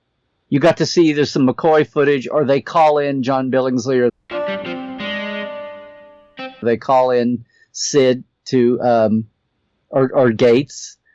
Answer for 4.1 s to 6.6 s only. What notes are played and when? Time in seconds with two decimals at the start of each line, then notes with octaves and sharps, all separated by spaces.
4.31 F3 D4
4.48 G3
4.65 F3 C4
5.00 G#3 D4
6.39 C4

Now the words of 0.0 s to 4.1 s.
you got to see either some McCoy footage or they call in John Billingsley or